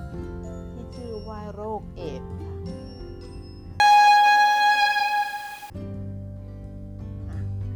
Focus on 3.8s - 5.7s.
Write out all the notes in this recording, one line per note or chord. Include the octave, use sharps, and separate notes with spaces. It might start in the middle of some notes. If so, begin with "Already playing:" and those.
Already playing: G#5
G#5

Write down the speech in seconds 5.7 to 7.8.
ค่ะ